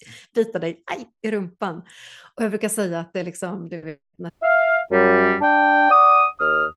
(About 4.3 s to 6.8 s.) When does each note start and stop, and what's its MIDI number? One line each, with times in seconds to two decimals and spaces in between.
4.42 4.80 76
4.42 4.80 77
4.91 5.34 42
4.91 5.34 55
5.41 5.86 62
5.41 5.86 79
5.90 6.25 74
5.90 6.25 78
5.90 6.25 87
6.39 6.64 39
6.39 6.64 87
6.39 6.64 89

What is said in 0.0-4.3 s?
bita dig aj, i rumpan. Och jag brukar säga att det är liksom, du vet, när